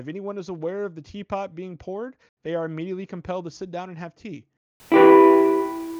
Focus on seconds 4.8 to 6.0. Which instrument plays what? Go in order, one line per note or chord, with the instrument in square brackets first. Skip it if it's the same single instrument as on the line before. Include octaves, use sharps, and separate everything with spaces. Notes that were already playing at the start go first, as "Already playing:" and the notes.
[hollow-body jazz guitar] E4 G4 B4